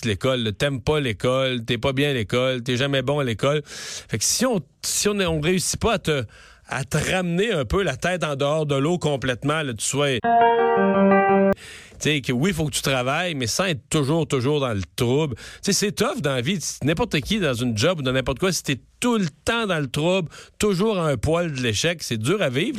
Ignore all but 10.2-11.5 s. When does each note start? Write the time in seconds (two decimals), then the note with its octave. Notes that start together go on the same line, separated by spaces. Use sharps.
10.24 A#3
10.41 A#4
10.59 G4
10.77 G3
10.94 G3
11.11 G4
11.29 G3